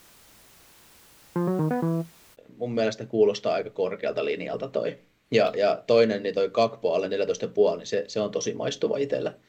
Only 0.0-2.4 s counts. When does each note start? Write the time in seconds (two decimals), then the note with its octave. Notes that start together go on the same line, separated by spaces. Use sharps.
1.36 F3
1.47 F#3
1.59 D#3
1.71 B3
1.82 E3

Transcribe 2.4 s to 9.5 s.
mun mielestä kuulostaa aika korkealta linjalta toi. Ja, ja toinen, niin toi Kakpo alle 14,5, niin se, se on tosi maistuva itsellä.